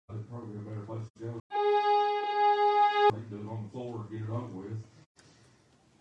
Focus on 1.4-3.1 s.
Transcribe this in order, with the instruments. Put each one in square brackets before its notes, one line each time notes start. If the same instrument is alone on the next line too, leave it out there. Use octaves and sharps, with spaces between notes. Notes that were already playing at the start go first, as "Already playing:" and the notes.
[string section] G#4
G#4